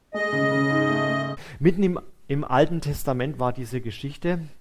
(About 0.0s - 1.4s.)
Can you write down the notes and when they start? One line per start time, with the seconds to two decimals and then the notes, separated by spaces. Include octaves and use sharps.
0.14 G#3 D#5
0.33 C#3
0.51 C#3
0.70 G#2
0.89 A3
1.07 A3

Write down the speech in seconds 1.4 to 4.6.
Mitten im, im Alten Testament war diese Geschichte